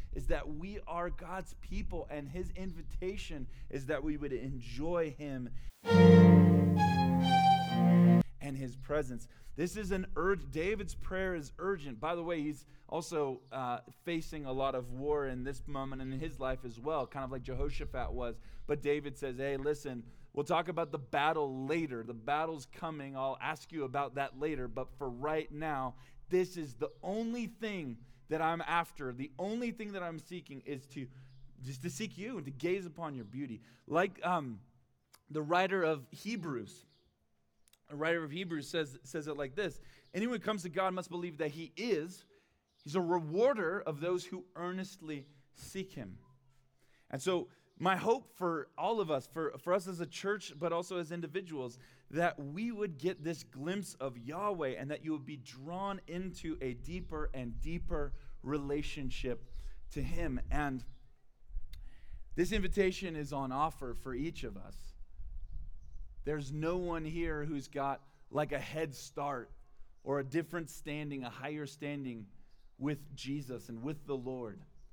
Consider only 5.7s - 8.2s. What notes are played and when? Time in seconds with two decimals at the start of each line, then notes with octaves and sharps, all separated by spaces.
5.87 G2 D3 F3 A#4
6.78 F2 C3 F3 G#5
7.23 G5
7.69 A#2 F3